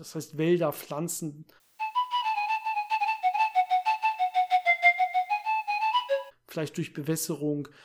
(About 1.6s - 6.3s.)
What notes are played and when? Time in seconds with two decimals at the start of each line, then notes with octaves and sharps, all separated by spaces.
1.80 A5
1.95 B5
2.12 B5
2.24 A5
2.35 G#5
2.48 A5
2.65 A5
2.75 G#5
2.90 A5
3.00 G#5
3.06 A5
3.23 F#5
3.33 G#5
3.38 A5
3.55 F#5
3.70 F#5
3.86 A5
4.03 A5
4.19 F#5
4.35 F#5
4.51 F#5
4.65 F5
4.82 F5
4.98 F#5
5.13 F#5
5.30 G#5
5.45 A5
5.67 G#5
5.80 A5
5.93 B5
6.09 C#5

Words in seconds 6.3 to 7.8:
vielleicht durch Bewässerung,